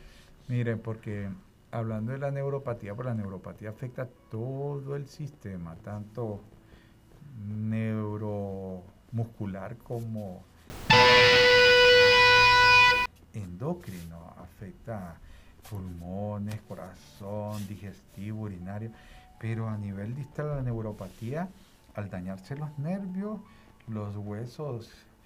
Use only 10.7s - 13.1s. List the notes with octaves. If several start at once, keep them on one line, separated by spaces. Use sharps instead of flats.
B4 A5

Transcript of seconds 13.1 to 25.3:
endocrino, afecta pulmones, corazón, digestivo, urinario, pero a nivel distal la neuropatía, al dañarse los nervios, los huesos